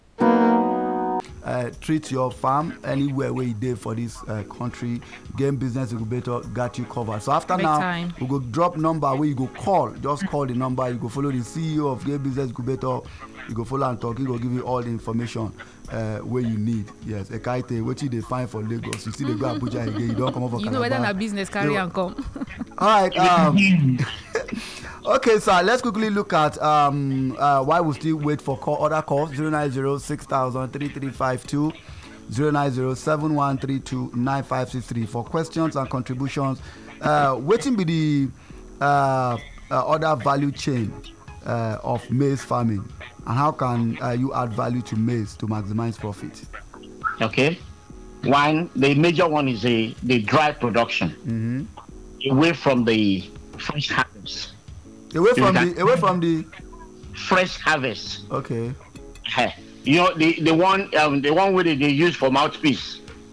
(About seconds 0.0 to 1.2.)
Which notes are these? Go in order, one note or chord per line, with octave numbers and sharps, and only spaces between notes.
F#3 A#3 B3 D#4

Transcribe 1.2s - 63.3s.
uh, treat your farm anywhere wey you dey for this uh, country. Gain business incubator got you covered. So after Big now time. we go drop number wey you go call. Just call the number. You go follow the ceo of gain business incubator. You go follow am talk. He go give you all the information uh, wey you need. Yes. Ekaite wetin you dey find for lagos you still dey go abuja again. You don comot for You know whether calabar. na business carry am come. all right um, okay sir let's quickly look at um, uh, why we still wait for call other calls zero nine zero six thousand three three five two zero nine zero seven one three two nine five six three for questions and contributions uh, wetin be the uh, uh, other value chain uh, of maize farming and how can uh, you add value to maize to maximize profit. Okay. One, the major one is the, the dry production Mm-hmm. away from the fresh harvest. Away from the away from the Fresh harvest. okay Eh, You know the the one um, the one where they, they use for mouthpiece.